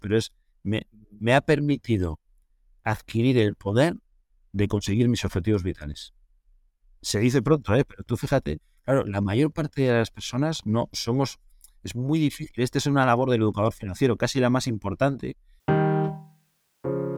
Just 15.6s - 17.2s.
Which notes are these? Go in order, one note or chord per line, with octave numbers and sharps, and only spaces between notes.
D#3 G3
C#3 F3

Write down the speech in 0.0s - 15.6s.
pero es, me, ha permitido adquirir el poder de conseguir mis objetivos vitales. Se dice pronto, ¿eh? pero tú fíjate, claro, la mayor parte de las personas no somos, es muy difícil, esta es una labor del educador financiero, casi la más importante,